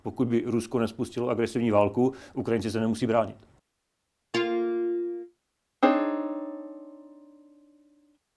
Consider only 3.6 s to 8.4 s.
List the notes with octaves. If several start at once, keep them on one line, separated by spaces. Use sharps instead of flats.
A#3 F4
C4 D4 D#4 G#4 C#5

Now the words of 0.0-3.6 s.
Pokud by Rusko nespustilo agresivní válku, Ukrajinci se nemusí bránit.